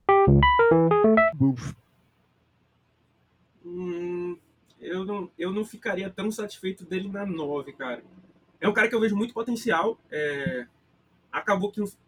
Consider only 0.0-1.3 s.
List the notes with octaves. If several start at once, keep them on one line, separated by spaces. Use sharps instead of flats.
G4
C#2
B5
A#4
E3
G#4
A3
E5